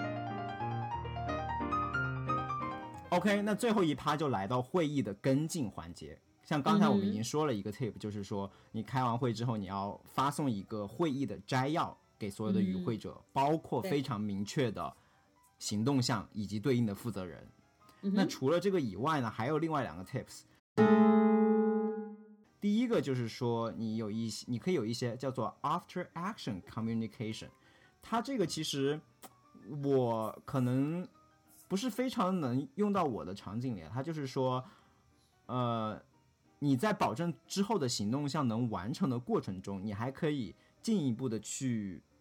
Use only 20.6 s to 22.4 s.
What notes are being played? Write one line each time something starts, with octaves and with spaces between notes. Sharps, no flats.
G#3 A3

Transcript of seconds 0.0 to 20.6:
OK，那最后一趴就来到会议的跟进环节。像刚才我们已经说了一个 tip，就是说你开完会之后，你要发送一个会议的摘要给所有的与会者，包括非常明确的 行动项以及对应的负责人。那除了这个以外呢，还有另外两个 tips。